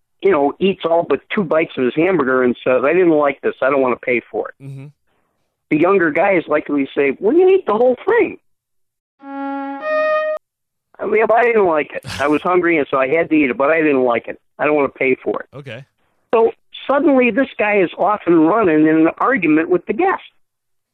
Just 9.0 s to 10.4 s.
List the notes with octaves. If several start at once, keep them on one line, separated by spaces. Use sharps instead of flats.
C#4
D#5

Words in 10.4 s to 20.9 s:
I mean, but I didn't like it. I was hungry, and so I had to eat it, but I didn't like it. I don't want to pay for it. Okay. So suddenly, this guy is off and running in an argument with the guest.